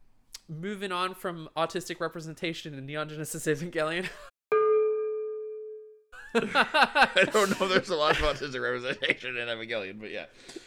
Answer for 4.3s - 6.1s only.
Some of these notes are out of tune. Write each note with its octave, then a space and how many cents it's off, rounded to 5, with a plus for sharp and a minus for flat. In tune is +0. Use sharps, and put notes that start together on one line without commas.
A4 -35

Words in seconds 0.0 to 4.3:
moving on from autistic representation in neon genesis evangelion